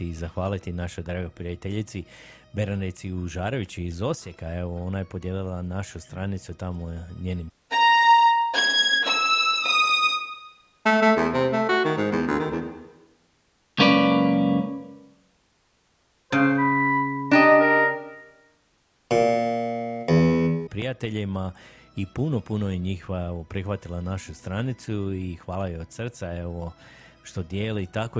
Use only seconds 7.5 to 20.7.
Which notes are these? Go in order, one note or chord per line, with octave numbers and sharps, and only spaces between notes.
A#5
G#6
E6
D#6
A3
A3
E2
C3
A3
F#4
D#3
G#2
E2
D2
D#3
E2
C#2 F#2 A#3 C#4 B4 D5
C#3 C5
B5
D4 G4 D#5 A#5
A#4
A#2
E2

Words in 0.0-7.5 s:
i zahvaliti našoj dragoj prijateljici Beraneci Užarević iz Osijeka. Evo ona je podijelila našu stranicu tamo njenim